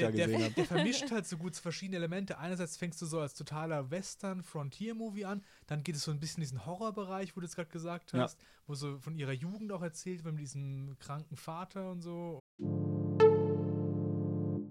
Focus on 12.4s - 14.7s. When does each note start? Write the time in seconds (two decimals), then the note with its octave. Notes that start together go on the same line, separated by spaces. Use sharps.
12.61 G#2 D3 F3
13.20 A4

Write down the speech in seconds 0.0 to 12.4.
der, da gesehen habe. der vermischt halt so gut verschiedene Elemente. Einerseits fängst du so als totaler Western-Frontier-Movie an, dann geht es so ein bisschen in diesen Horrorbereich, wo du es gerade gesagt Ja. hast, wo so von ihrer Jugend auch erzählt wird, mit diesem kranken Vater und so.